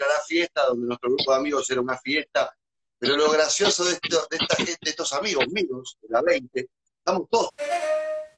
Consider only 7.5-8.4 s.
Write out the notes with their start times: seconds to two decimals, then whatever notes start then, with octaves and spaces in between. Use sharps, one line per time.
7.59 D5
7.70 F5
7.81 D#5